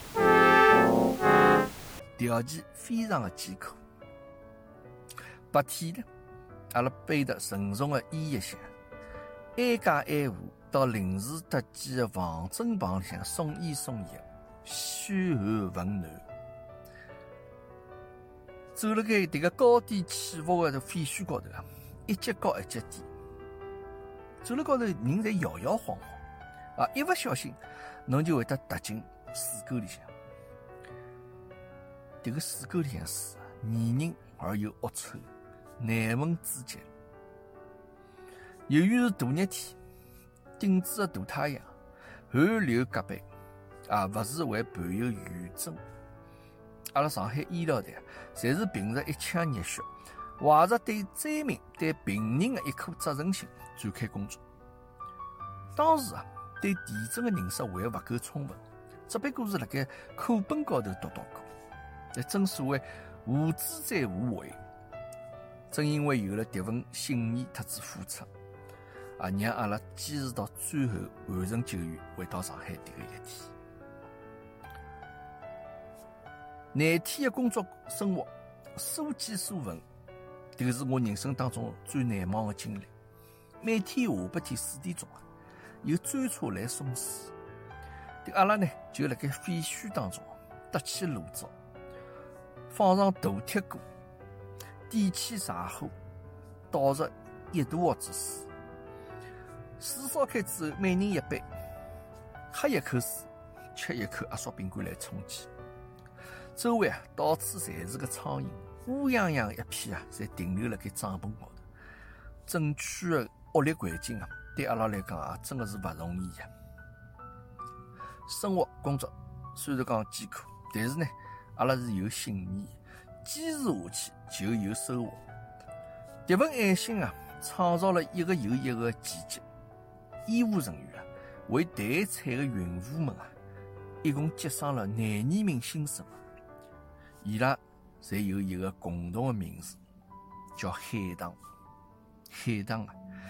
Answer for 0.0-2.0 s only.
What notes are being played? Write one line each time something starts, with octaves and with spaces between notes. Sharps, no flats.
G#2 F3 G#3 C4 G4 A4
A#2 F#3 A3 C4
G2 D3 F3 G#3 C4 F#4 G#4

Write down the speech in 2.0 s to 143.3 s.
条件非常的艰苦。白天呢，阿拉背着沉重的烟叶箱，挨家挨户到临时搭建的防震棚里向送烟送药，嘘寒问暖。走了盖迭个高低起伏的废墟高头啊，一级高一级低，走了高头人侪摇摇晃晃啊，一不小心侬就会得踏进水沟里向。迭个水沟里向水泥泞而又恶臭，难闻至极。由于是大热天，顶住的大太阳，汗流浃背啊，不时会伴有余震。阿拉上海医疗队啊，侪是凭着一腔热血，怀着对灾民、对病人的一颗责任心展开工作。当时啊，对地震的认识还勿够充分，只不过是辣盖课本高头读到过。但正所谓无知者无畏，正因为有了迭份信念特子付出，啊，让阿拉坚持到最后，完成救援，回到上海迭个一天。廿天的工作生活，所见所闻，迭是我人生当中最难忘的经历。每天下半天四点钟，有专车来送水。阿拉呢，就辣盖废墟当中搭起炉灶，放上大铁锅，点起柴火，倒入一大锅子水。水烧开之后，每人一杯，喝一口水，吃一口压缩饼干来充饥。周围啊，到处侪是个苍蝇，乌泱泱一片啊，侪停留辣盖帐篷高头。整区的恶劣环境啊，对阿拉来讲啊，真的是勿容易呀。生活工作虽然讲艰苦，但是呢，阿拉是有信念，坚持下去就有收获。迭份爱心啊，创造了一个又一个奇迹。医务人员啊，为待产的孕妇们啊，一共接上了廿二名新生儿。伊拉侪有一个共同的名字，叫海棠。海棠啊，